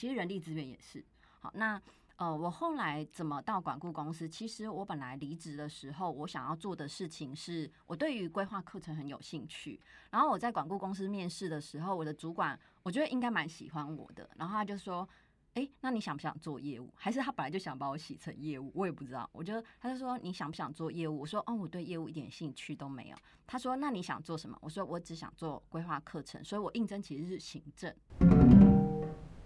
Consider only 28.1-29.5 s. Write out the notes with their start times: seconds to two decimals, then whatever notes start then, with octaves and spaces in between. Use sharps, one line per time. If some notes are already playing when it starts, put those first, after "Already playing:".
28.21 F3
28.31 D3
28.41 B3
28.51 G3
28.61 D#3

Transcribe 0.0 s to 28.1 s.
其实人力资源也是好那。呃，我后来怎么到管顾公司？其实我本来离职的时候，我想要做的事情是我对于规划课程很有兴趣。然后我在管顾公司面试的时候，我的主管我觉得应该蛮喜欢我的。然后他就说：“哎，那你想不想做业务？还是他本来就想把我洗成业务？我也不知道。”我就他就说：“你想不想做业务？”我说：“哦，我对业务一点兴趣都没有。”他说：“那你想做什么？”我说：“我只想做规划课程。”所以，我应征其实是行政